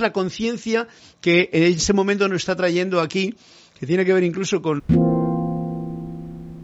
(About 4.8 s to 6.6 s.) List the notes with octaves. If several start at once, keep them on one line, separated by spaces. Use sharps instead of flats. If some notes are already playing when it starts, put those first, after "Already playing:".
E3 A#3 C4 F4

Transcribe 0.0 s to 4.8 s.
la conciencia que en ese momento nos está trayendo aquí, que tiene que ver incluso con